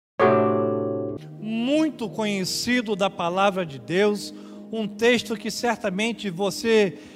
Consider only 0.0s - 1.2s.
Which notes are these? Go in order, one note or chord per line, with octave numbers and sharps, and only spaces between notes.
A2 C3 D4 F#4 C#5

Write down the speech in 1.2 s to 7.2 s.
muito conhecido da palavra de Deus, um texto que certamente você